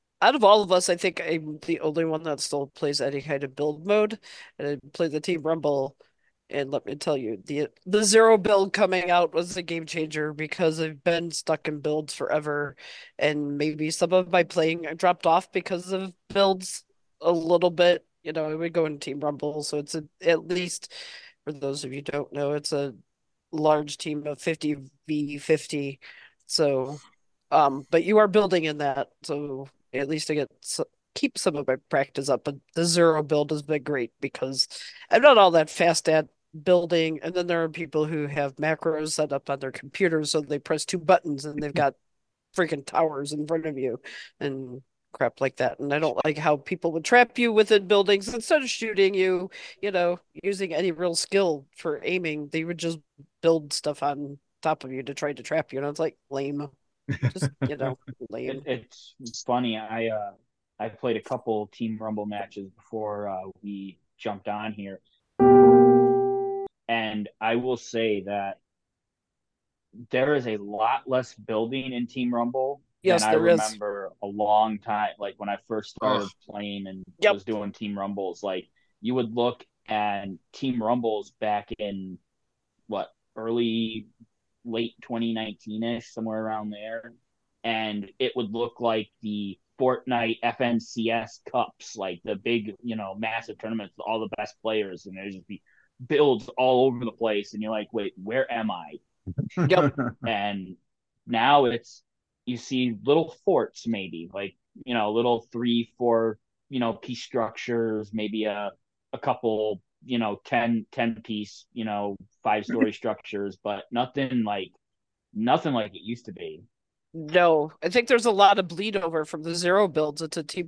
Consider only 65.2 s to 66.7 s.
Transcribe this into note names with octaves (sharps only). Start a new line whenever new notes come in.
B2 G4
A#3